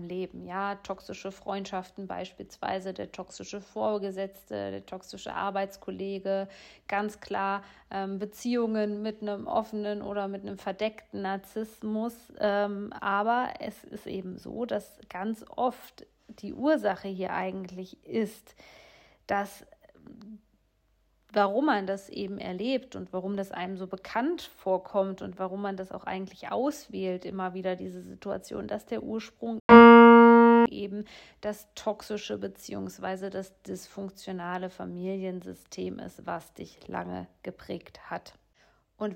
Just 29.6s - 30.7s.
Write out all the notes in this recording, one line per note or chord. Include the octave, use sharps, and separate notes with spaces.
A#3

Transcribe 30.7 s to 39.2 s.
eben das toxische beziehungsweise das dysfunktionale Familiensystem ist, was dich lange geprägt hat. Und